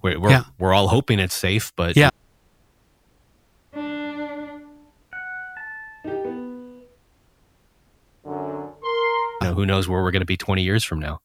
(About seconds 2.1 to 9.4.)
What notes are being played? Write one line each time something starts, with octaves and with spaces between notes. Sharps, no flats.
D4
F#5
A5
D#4 G4
B3
F#2 D3
A#4 C6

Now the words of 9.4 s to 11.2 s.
you know, who knows where we're going to be twenty years from now?